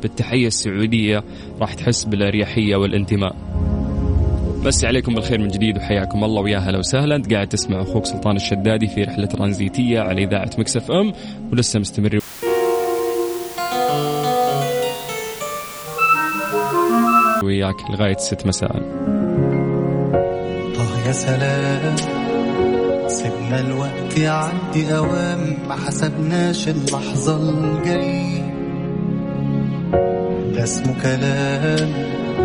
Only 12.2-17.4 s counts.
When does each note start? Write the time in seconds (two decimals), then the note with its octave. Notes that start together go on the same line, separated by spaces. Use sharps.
12.43 F4 F#4 A#4
13.58 F4
13.72 B3
13.89 D3
14.24 B3
14.47 C#3
14.62 B4
14.82 A#5
15.09 A4
15.41 D5
15.84 D#3
15.98 E6
16.14 D#4
16.34 G3
16.51 C#3
16.73 F4
16.89 A#3
17.07 E6
17.23 A3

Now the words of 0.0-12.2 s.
بالتحية السعودية راح تحس بالأريحية والانتماء. بس عليكم بالخير من جديد وحياكم الله ويا هلا وسهلا أنت قاعد تسمع أخوك سلطان الشدادي في رحلة ترانزيتية على إذاعة مكسف إم ولسه مستمر